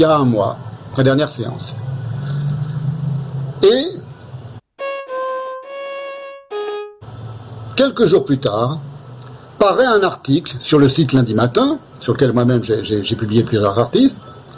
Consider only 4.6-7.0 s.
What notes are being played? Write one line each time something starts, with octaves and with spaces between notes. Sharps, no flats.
C#5
C5
C#5
G#4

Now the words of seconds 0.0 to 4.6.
y a un mois, la dernière séance. Et